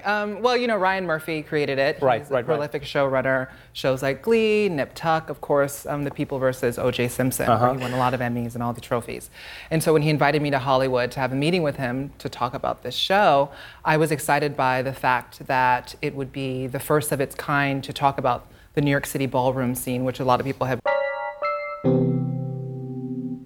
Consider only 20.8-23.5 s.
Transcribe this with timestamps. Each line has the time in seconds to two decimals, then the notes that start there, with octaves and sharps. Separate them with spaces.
20.86 C#5 D5 G#5 A#5 F6 B6
21.42 D5 E6 C7
21.84 C3 E3 B3 C4 G4